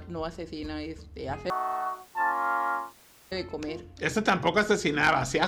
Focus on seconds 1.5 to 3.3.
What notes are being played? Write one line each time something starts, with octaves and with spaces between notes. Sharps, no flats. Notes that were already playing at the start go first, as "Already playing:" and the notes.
Already playing: A3 D#4 F#4
A#3 C#4 F4 A5